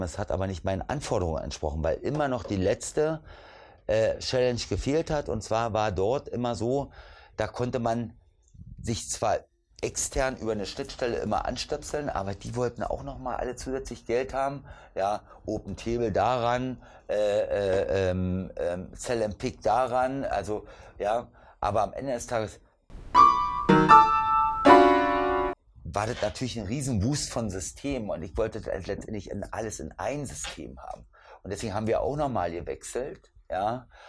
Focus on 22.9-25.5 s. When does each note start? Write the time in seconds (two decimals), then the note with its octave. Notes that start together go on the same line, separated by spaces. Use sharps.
23.15 B5 C#6 D6
23.69 D#3 F#3
23.89 A5 D6 E6
24.65 C#4 D4 F4 F#4 B5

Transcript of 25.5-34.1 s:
war das natürlich ein riesen Boost von Systemen und ich wollte letztendlich alles in ein System haben. Und deswegen haben wir auch nochmal gewechselt, ja.